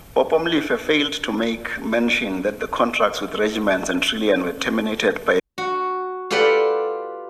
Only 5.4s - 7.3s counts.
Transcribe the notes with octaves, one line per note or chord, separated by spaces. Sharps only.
F#4
F4 G4 A4 B4 D5 F#5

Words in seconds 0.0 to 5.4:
Popomlife failed to make mention that the contracts with regiments and Trillion were terminated by